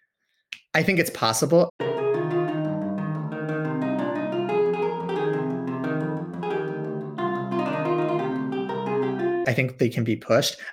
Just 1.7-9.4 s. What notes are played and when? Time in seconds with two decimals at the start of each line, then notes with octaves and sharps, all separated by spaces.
1.81 C3 A#4
1.97 C3 G#4
2.14 D#3 F4
2.31 D#3 F4
2.48 D#3 D#4
2.65 G2
2.81 G2
2.98 D#3
3.15 D2
3.32 D#3
3.49 D#3
3.65 C3
3.81 C2 D#4
3.98 A#2 D4
4.15 C2 D#4
4.32 C2 F4
4.49 F2 G#4
4.66 F2
4.74 G#4
4.82 F2 A#4
5.00 F2
5.09 G4
5.16 D#3 G#4
5.33 C3
5.50 F2
5.67 C3
5.84 D#3
6.00 F2
6.17 F2
6.33 F2
6.43 G#4
6.50 D#3 G4
6.68 D2
6.84 D2
7.01 D2
7.18 C2 F4
7.35 C2
7.51 C3 F4
7.59 D#4
7.66 D#3 D4
7.73 D#4
7.85 D#3 F4
7.98 D2 D#4
8.08 F4
8.19 C3 G4
8.36 D2
8.52 C2 G4
8.69 C2 A#4
8.86 C3 G#4
9.02 C2 G4
9.19 F4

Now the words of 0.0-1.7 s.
I think it's possible.